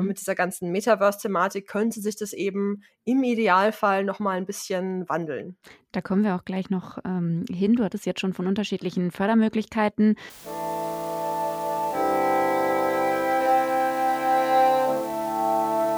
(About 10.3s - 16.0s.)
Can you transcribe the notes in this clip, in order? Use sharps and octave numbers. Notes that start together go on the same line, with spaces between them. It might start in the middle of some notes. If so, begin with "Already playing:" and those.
E3 A3 D4 E5
G2 D3 C4 E4 G5
G5
D3 C4 E4
D3 A3 E4
G5
E5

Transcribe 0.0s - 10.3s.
Und mit dieser ganzen Metaverse-Thematik könnte sich das eben im Idealfall noch mal ein bisschen wandeln. Da kommen wir auch gleich noch ähm, hin. Du hattest jetzt schon von unterschiedlichen Fördermöglichkeiten